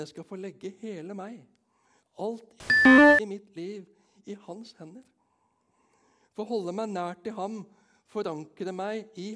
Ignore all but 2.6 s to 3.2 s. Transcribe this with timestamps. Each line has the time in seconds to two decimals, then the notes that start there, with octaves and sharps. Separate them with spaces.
2.70 A6
2.85 C4 A6
2.98 D4